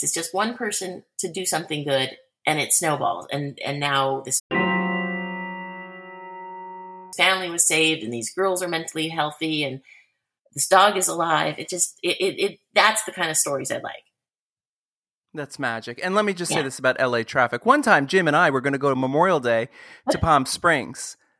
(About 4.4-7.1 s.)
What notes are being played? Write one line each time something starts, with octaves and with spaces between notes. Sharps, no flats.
F3 F#3 C4 G4 B6 F7